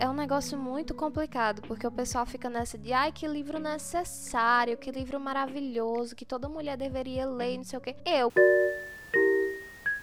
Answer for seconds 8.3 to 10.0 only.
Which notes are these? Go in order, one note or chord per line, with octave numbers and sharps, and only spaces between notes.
F#4 A#4 D5 A6
E4 G4 A#4 A#6
G#6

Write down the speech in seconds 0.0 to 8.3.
é um negócio muito complicado, porque o pessoal fica nessa de ai, que livro necessário, que livro maravilhoso, que toda mulher deveria ler, não sei o quê. Eu,